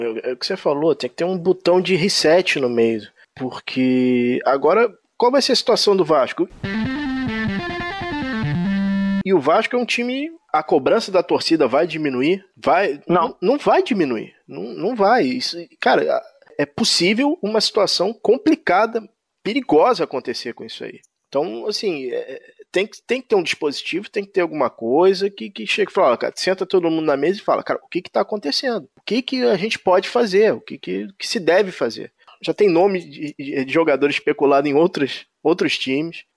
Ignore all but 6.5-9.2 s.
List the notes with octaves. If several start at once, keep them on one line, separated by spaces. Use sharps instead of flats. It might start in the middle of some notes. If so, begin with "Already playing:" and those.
G3
A3
C4
D4
C4
A3
G3
F4
F4
F4
G4
F4
D4
C4
A3
D3
F3
G3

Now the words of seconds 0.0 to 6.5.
É, é, o que você falou, tem que ter um botão de reset no meio. Porque agora, qual vai ser a situação do Vasco?